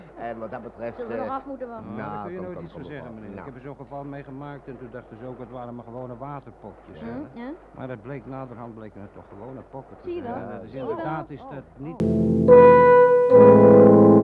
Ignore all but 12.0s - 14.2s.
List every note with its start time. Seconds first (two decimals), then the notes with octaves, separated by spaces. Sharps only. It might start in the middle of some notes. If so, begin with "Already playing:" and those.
Already playing: F2 C3 E3 A3
12.49 B4
13.31 A2 E3 G#3 C4 B4